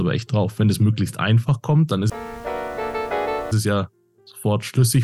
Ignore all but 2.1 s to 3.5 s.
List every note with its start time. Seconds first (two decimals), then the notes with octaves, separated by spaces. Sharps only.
2.12 A#3 A4
2.45 D4 F#4 A#4 B4 E5
2.78 A#3 A4
2.94 A4
3.11 D4 F#4 G#4 B4 E5
3.27 A4